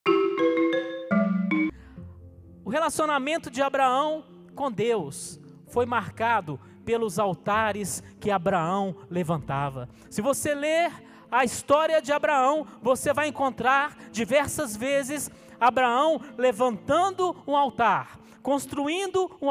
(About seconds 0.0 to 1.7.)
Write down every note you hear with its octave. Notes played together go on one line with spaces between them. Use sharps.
E4 F4 G4
E4 B4
E4
C5
F#3 G#3
D#4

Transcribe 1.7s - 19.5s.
O relacionamento de Abraão com Deus foi marcado pelos altares que Abraão levantava. Se você ler a história de Abraão, você vai encontrar diversas vezes Abraão levantando um altar, construindo um